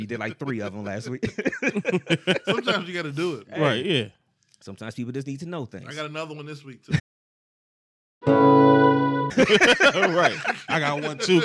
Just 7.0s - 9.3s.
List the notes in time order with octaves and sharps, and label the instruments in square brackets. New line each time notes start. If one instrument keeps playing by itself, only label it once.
[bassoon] A2 [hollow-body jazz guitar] C#3 C#4 [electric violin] B4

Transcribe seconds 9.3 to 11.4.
right. I got one too.